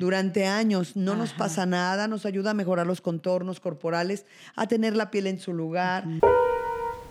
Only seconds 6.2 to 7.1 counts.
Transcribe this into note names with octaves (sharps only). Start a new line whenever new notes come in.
A#4 B4